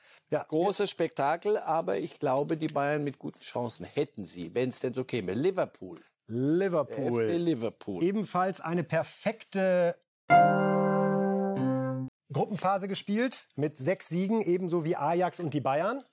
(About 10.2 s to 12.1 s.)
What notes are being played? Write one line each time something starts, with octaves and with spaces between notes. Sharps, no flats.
D#3 G3 C5 F5
C3 C4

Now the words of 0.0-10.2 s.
ja. großes Spektakel, aber ich glaube, die Bayern mit guten Chancen hätten sie, wenn es denn so käme. Liverpool. Liverpool. Liverpool. Ebenfalls eine perfekte